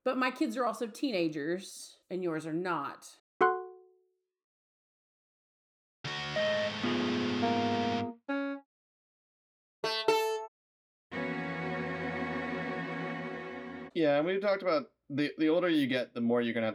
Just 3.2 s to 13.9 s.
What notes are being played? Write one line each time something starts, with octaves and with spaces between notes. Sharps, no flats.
F#4 A4 F#5 C6 F#6
D2 F#4
G#2 A3 D#5
B3 F4 G#4
A#3
C#4
A3
A4
F2 E3 A#3 B3 C#4 F#4